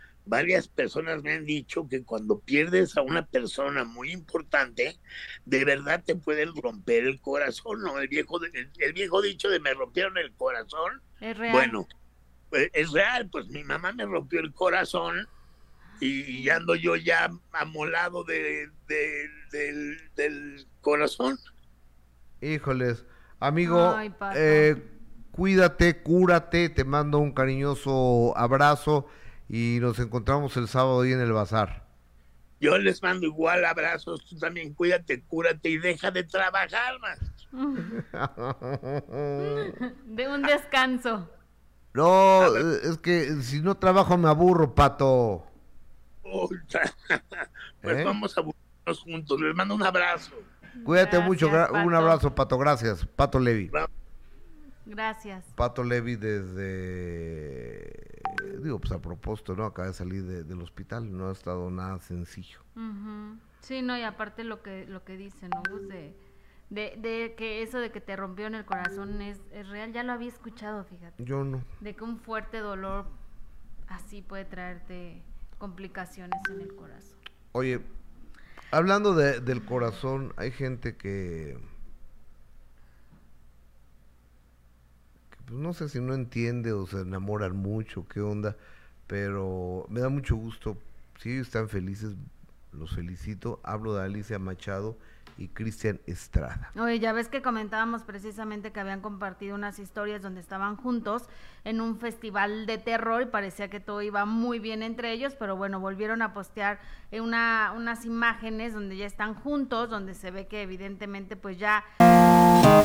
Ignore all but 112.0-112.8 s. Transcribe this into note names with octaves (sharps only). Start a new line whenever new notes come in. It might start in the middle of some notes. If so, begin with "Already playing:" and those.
Already playing: F3 A#3
D#3 G#3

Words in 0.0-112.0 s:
varias personas me han dicho que cuando pierdes a una persona muy importante, de verdad te pueden romper el corazón, ¿no? El viejo, el, viejo dicho de me rompieron el corazón. Es real. Bueno, pues, es real, pues mi mamá me rompió el corazón y, ando yo ya amolado de, del, corazón. Híjoles, amigo, eh, cuídate, cúrate, te mando un cariñoso abrazo y nos encontramos el sábado ahí en el bazar. Yo les mando igual abrazos, tú también cuídate, cúrate y deja de trabajar más. de un descanso. No, es que si no trabajo me aburro, pato. pues ¿Eh? vamos a aburrirnos juntos. Les mando un abrazo. Cuídate mucho, un abrazo, Pato. Gracias, Pato Levi. Gracias. Pato Levi desde digo, pues a propósito, ¿no? Acaba de salir del hospital, no ha estado nada sencillo. Sí, no, y aparte lo que lo que dicen, ¿no? Pues de, de, que eso de que te rompió en el corazón es, es real, ya lo había escuchado, fíjate. Yo no. De que un fuerte dolor así puede traerte complicaciones en el corazón. Oye, hablando de, del corazón, hay gente que pues no sé si no entiende o se enamoran mucho, qué onda, pero me da mucho gusto. Si ellos están felices, los felicito. Hablo de Alicia Machado y Cristian Estrada. Oye, ya ves que comentábamos precisamente que habían compartido unas historias donde estaban juntos en un festival de terror y parecía que todo iba muy bien entre ellos, pero bueno, volvieron a postear una, unas imágenes donde ya están juntos, donde se ve que evidentemente pues ya